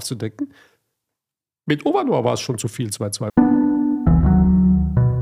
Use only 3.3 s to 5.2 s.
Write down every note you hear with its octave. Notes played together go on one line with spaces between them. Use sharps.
B3 D4
E1 C2 E3
D2 D#3 F#3
B2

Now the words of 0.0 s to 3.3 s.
zu decken. Mit Auvernois war es schon zu viel, 2-2.